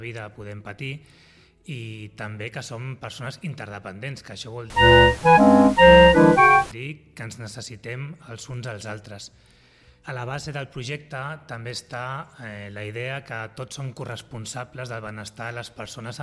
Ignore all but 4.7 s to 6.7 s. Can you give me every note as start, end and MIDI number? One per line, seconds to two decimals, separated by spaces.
4.76 5.08 37
4.76 5.08 46
4.76 5.08 71
4.76 5.08 82
5.25 5.34 52
5.25 5.34 71
5.25 5.34 80
5.38 5.68 43
5.38 5.68 56
5.38 5.68 60
5.38 5.68 61
5.78 6.09 36
5.78 6.09 53
5.78 6.09 72
5.78 6.09 82
6.14 6.30 51
6.14 6.30 53
6.14 6.30 56
6.14 6.30 62
6.14 6.30 64
6.14 6.30 71
6.37 6.57 49
6.37 6.57 66
6.37 6.57 79
6.37 6.57 85